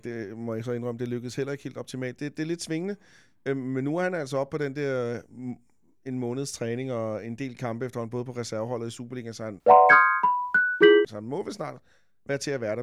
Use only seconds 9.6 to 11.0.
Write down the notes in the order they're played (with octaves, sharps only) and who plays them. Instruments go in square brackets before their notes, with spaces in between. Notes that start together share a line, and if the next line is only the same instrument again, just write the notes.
[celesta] B4 D5 E5 F#5 A#5 C6
C6 D#6 F6 G6 G#6 C#7
B5
F#6
E4 F4 G#4 G6 B6 F#7